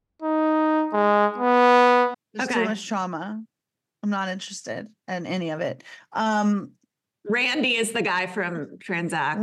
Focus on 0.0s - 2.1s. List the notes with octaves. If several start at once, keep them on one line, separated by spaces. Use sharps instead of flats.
D#4
G#3
B3